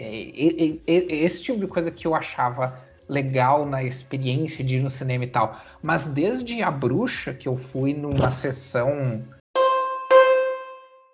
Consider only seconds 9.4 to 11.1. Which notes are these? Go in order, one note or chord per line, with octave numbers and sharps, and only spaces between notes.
C5
C5